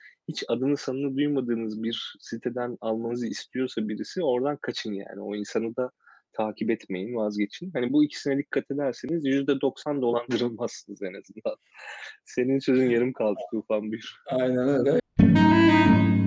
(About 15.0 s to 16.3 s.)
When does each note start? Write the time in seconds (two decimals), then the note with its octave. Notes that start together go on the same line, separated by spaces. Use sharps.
15.19 G#2 F#3 A3 C#4
15.35 D#4
15.51 E4
15.68 D#4
15.85 G#2 F#3 A3 C#4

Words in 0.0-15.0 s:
hiç adını sanını duymadığınız bir siteden almanızı istiyorsa birisi oradan kaçın yani. O insanı da takip etmeyin, vazgeçin. Hani bu ikisine dikkat ederseniz %90 dolandırılmazsınız en azından. Senin sözün yarım kaldı Tufan bir. Aynen öyle.